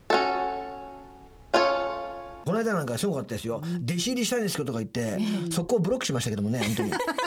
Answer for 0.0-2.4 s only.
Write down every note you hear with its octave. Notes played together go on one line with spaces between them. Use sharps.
C#4 F#4 A4
C#4 F4 A4 C#5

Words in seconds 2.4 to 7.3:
この間なんかすごかったですよ。弟子入りしたいんですけどとか言って速攻ブロックしましたけどもね本当に。